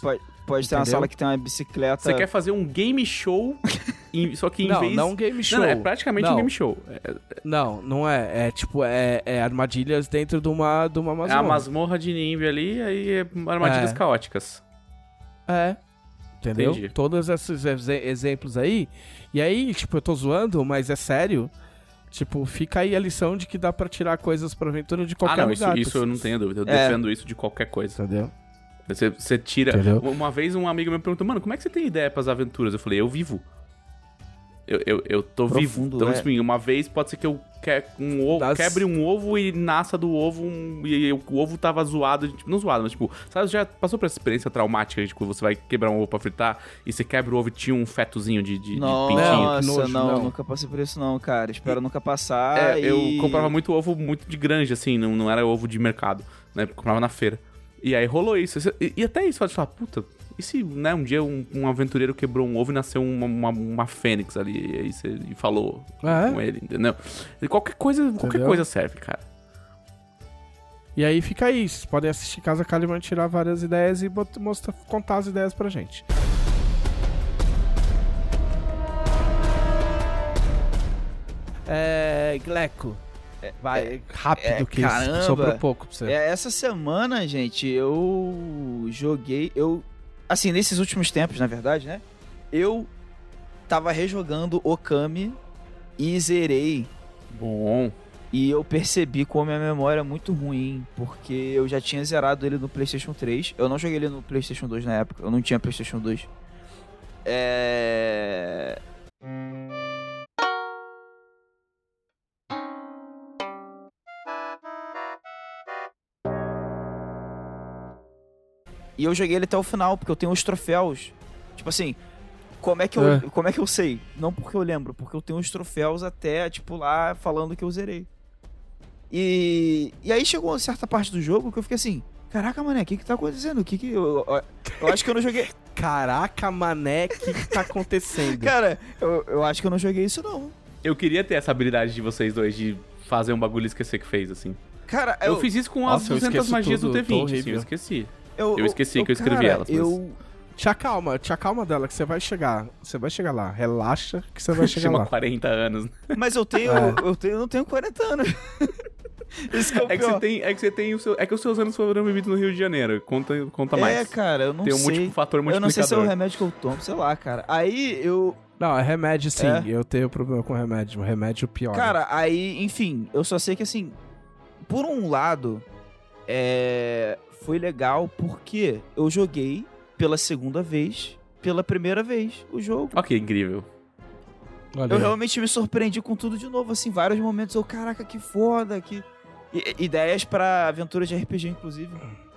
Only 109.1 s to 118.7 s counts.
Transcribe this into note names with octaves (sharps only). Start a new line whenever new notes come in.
C3
D5
F#4 A#4
C4 C#4 D#4
G3
F5
D4 E4 B4 G#5 A5
D#4 E4
E4 F#4 B4 D5 F5 A#5
E5 F#5
F#4 G4 B4 D5 D#5 F5
B1 G4 C#5 D#5